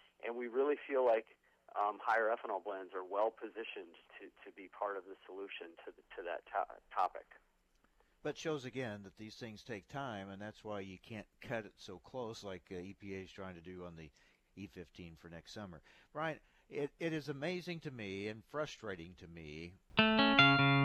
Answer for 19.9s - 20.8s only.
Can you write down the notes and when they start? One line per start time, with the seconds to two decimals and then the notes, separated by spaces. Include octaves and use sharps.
19.99 A3
20.19 C#4
20.39 C#3 F5
20.59 C#3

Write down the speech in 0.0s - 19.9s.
And we really feel like um, higher ethanol blends are well positioned to, to be part of the solution to, the, to that to- topic. But shows again that these things take time, and that's why you can't cut it so close like uh, EPA is trying to do on the E15 for next summer. Brian, it, it is amazing to me and frustrating to me